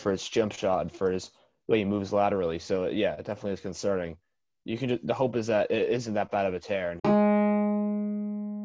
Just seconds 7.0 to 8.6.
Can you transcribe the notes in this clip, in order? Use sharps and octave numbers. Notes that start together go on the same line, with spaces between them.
G#3